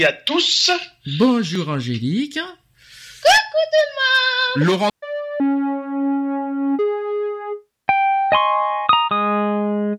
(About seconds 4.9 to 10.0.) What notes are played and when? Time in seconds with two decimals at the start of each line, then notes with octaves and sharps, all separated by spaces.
5.02 D5
5.40 C#4
6.79 G#4
7.89 G5
8.32 D#5 G#5 C6 C#6
8.89 A#5 D#6
9.11 G#3 D#6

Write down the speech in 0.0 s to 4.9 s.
à tous. Bonjour Angélique. Laurent